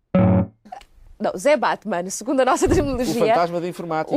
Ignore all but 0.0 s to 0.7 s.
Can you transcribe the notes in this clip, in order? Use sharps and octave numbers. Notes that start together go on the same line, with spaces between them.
F#2 A2 F#3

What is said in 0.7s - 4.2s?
Não, Zé Batman, segundo a nossa terminologia... O fantasma da informática.